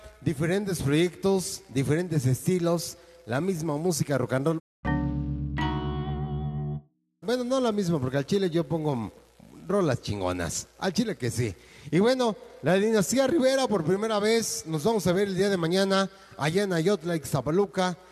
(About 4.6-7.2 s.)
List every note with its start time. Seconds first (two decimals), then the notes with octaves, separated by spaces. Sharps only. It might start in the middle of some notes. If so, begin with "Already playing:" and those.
4.85 C#2 D3 F3 B3 D4
5.58 D2 D#4 F#4 A#5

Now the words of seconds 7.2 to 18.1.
Bueno, no la misma, porque al chile yo pongo rolas chingonas. Al chile que sí. Y bueno, la dinastía Rivera por primera vez nos vamos a ver el día de mañana allá en Ayotla, Ixtapaluca.